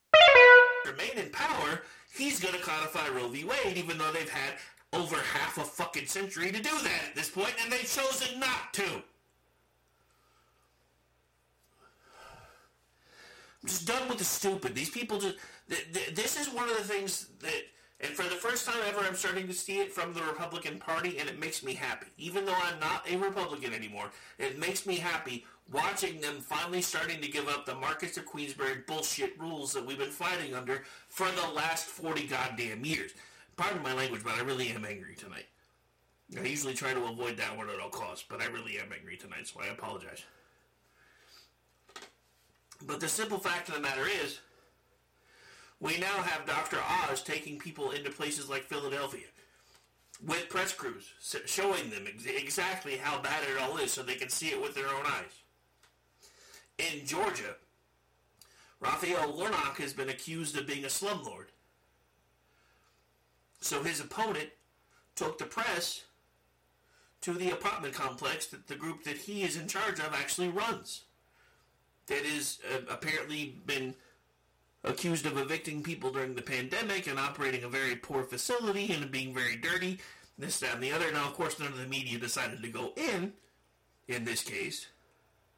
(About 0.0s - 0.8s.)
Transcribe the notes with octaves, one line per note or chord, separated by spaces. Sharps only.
D#5
F5
C#5
B4